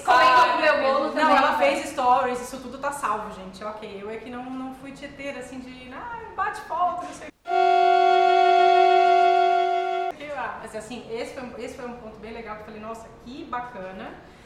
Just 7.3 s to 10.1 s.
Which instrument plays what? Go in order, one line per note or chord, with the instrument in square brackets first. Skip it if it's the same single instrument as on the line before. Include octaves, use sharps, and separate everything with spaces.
[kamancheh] F#4 F5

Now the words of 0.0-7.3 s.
comendo Ah, o meu bolo também. Não, ela fez stories, isso tudo tá salvo, gente. Ok, eu é que não, não fui tieteira assim de, ah, bate foto, não sei